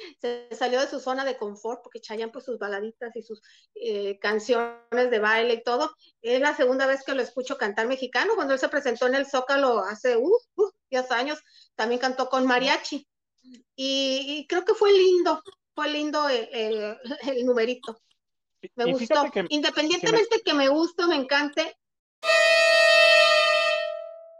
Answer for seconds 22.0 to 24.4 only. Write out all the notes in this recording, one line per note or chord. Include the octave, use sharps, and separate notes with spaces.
D#5 E5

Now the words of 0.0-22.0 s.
se salió de su zona de confort, porque Chayanne pues sus baladitas y sus eh, canciones de baile y todo. Es la segunda vez que lo escucho cantar mexicano, cuando él se presentó en el Zócalo hace uh, uh, 10 años, también cantó con mariachi. Y, creo que fue lindo, fue lindo el, numerito. Me gustó. Independientemente que me guste o me encante,